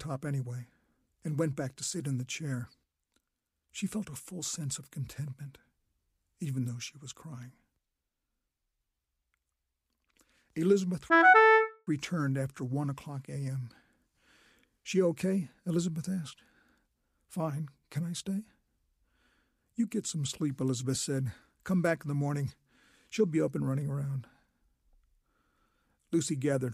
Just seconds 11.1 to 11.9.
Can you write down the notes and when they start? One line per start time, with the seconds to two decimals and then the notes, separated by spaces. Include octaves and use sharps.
11.11 E4
11.23 F#5
11.35 A4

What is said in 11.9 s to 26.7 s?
returned after one o'clock a.m. She okay? Elizabeth asked. Fine. Can I stay? You get some sleep, Elizabeth said. Come back in the morning. She'll be up and running around. Lucy gathered